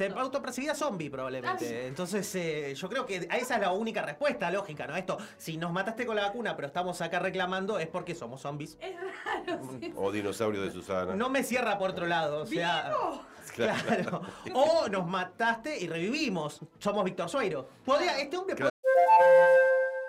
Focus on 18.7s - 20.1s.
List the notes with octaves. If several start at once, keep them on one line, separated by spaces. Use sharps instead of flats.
C5
F5
A5
C5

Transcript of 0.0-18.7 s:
Se autopercibía zombie probablemente. Ah. Entonces eh, yo creo que a esa es la única respuesta lógica, ¿no? Esto, si nos mataste con la vacuna pero estamos acá reclamando es porque somos zombies. Es raro, sí. O dinosaurio de Susana. No me cierra por otro lado, o sea... ¡Vivo! Claro. O nos mataste y revivimos. Somos Víctor Sueiro. Podría, este hombre Claro.